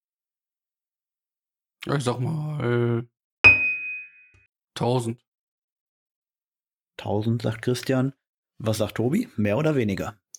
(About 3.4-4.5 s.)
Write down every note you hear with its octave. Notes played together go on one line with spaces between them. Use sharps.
D#7